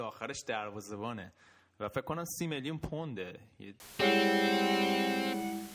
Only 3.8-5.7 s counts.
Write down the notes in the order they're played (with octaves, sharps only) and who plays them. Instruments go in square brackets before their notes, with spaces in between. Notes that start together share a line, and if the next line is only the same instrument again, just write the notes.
[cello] G3 F#5 [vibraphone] G#3 E4 [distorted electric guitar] C4 [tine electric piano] G4 G#4 C#5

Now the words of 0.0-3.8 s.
و آخرش دروازه‌بانه. و فکر کنم سی میلیون پونده. یه